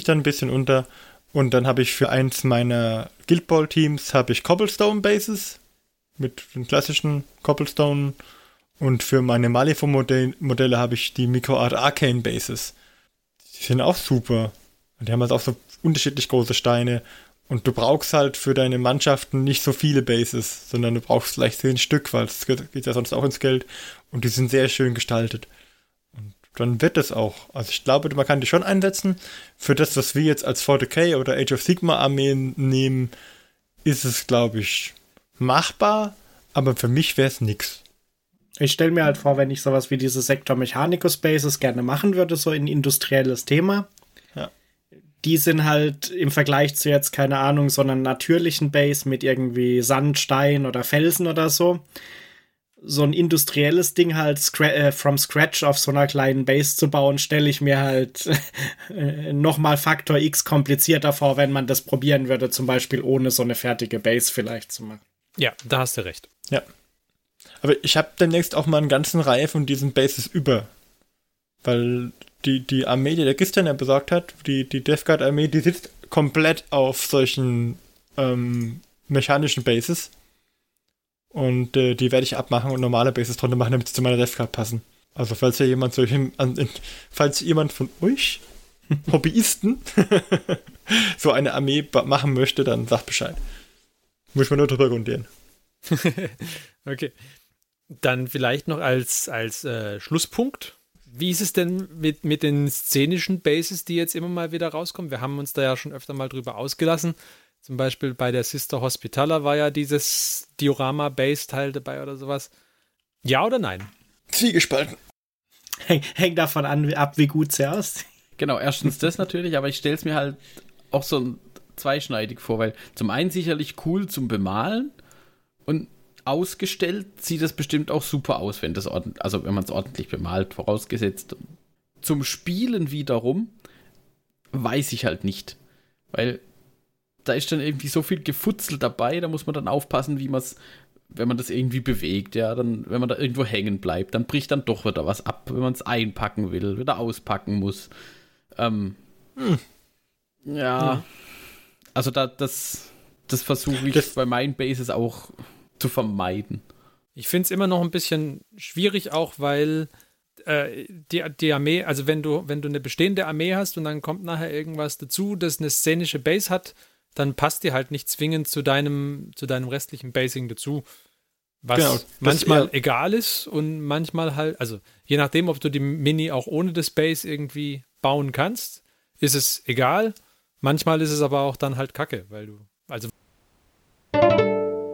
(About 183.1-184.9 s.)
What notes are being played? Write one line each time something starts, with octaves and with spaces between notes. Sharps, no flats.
D4
F4
E4
A4